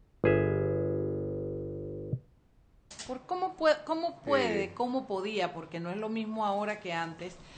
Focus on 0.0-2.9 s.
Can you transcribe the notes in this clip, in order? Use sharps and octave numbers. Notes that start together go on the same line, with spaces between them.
G1 G#4 E5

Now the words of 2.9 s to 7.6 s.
¿Por cómo puede, cómo puede, Eh. cómo podía, porque no es lo mismo ahora que antes,